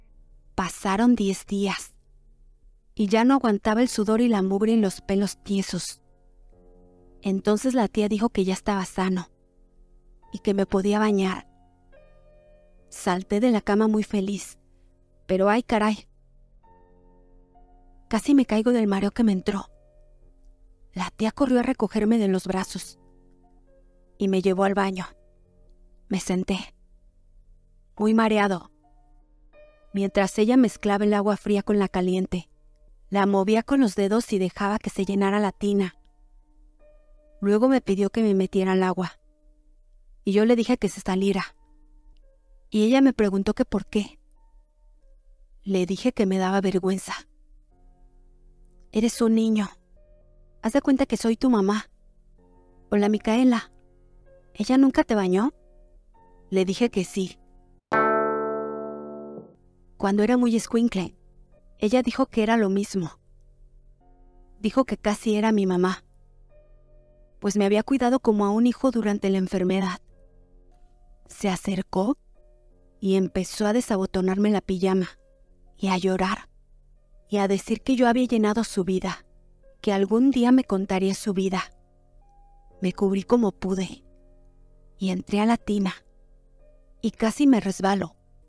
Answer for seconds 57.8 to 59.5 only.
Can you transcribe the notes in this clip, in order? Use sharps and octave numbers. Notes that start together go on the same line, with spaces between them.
D2 A3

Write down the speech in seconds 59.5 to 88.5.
Cuando era muy escuincle, ella dijo que era lo mismo. Dijo que casi era mi mamá, pues me había cuidado como a un hijo durante la enfermedad se acercó y empezó a desabotonarme la pijama y a llorar y a decir que yo había llenado su vida, que algún día me contaría su vida. Me cubrí como pude y entré a la tina y casi me resbalo.